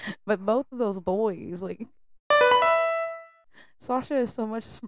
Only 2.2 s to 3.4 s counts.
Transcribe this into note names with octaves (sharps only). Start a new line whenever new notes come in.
D5
B4
B5
E5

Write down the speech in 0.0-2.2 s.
But both of those boys, like